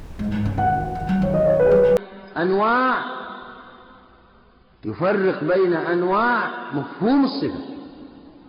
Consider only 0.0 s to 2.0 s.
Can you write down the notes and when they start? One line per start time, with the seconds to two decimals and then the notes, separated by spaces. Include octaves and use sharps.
0.19 G#2
0.32 G#2
0.45 C#3
0.58 D#3 F#5
0.95 D#3
1.09 F#3
1.22 D#3 C#5
1.34 D#5
1.46 C#5
1.60 B4
1.66 G#4
1.71 F#3 B4